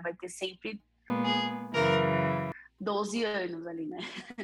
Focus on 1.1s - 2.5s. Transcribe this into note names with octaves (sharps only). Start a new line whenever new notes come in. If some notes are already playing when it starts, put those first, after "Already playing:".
Already playing: A#2 G#3 B3
G#4
F#2 C#3 E3 A#4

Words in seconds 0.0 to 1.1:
Vai ter sempre